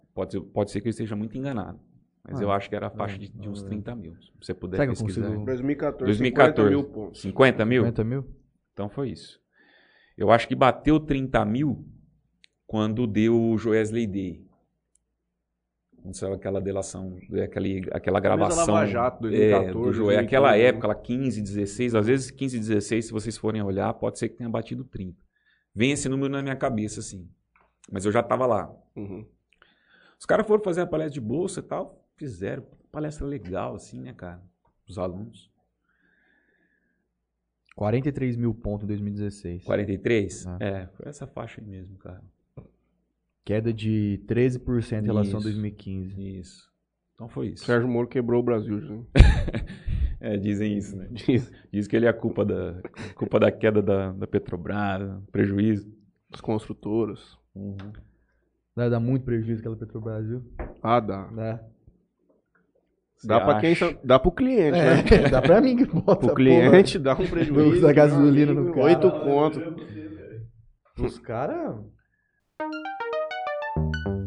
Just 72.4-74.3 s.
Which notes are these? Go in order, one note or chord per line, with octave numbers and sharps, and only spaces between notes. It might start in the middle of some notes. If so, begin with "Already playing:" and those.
D#4
F6
G5
A#4
D#5
F#5
D5
A5
D#2
F#6
G2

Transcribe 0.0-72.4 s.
Pode ser, pode ser que eu esteja muito enganado. Mas Ah, eu acho que era a faixa de, de não, uns não. 30 mil. Se você puder Será pesquisar. consigo- 2014, 2014. 50 mil pontos. 50 mil? 50 mil? Então foi isso. Eu acho que bateu 30 mil quando deu o Joesley Day. Quando saiu aquela delação, aquele, aquela gravação. Lava Jato, é, 2014, do Joé. Aquela 2015, época, lá 15, 16, às vezes 15, 16, se vocês forem olhar, pode ser que tenha batido 30. Vem esse número na minha cabeça, assim. Mas eu já tava lá. Uhum. Os caras foram fazer a palestra de bolsa e tal, fizeram. Palestra legal, assim, né, cara? Os alunos. 43 mil pontos em 2016. 43? Ah. É, foi essa faixa aí mesmo, cara. Queda de 13% em relação a Isso. 2015. Isso. Então foi isso. Sérgio Moro quebrou o Brasil. já. É, dizem isso, né? Diz. Diz que ele é a culpa da, culpa da queda da, da Petrobras, prejuízo. As construtoras. Dá, dá muito prejuízo aquela Petrobras, viu? Ah, dá. Dá. Dá pra quem Dá pro cliente, né? É, dá pra mim que bota. Pro cliente dá um prejuízo. Da gasolina no carro. Oito conto. porra. Os caras.